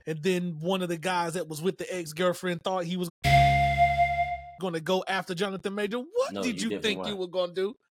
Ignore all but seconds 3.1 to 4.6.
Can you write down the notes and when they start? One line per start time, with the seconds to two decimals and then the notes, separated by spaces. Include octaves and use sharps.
3.24 C#2 F5